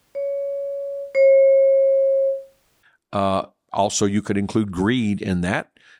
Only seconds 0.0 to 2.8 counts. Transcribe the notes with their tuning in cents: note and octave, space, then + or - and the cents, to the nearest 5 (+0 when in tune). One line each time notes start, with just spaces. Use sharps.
C#5 +15
C#5 -40